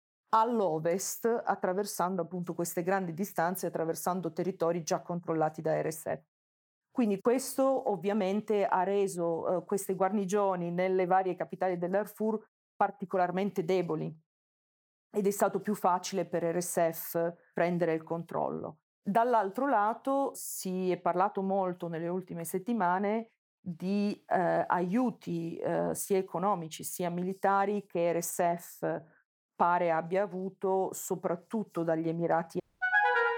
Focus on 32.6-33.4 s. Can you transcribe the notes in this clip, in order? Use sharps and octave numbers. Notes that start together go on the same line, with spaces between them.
F#5
G#5
B4
A#4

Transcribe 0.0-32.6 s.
all'ovest, attraversando appunto queste grandi distanze, attraversando territori già controllati da RSF. Quindi questo ovviamente ha reso eh, queste guarnigioni nelle varie capitali dell'Arfur particolarmente deboli ed è stato più facile per RSF prendere il controllo. Dall'altro lato si è parlato molto nelle ultime settimane di eh, aiuti eh, sia economici sia militari che RSF pare abbia avuto soprattutto dagli Emirati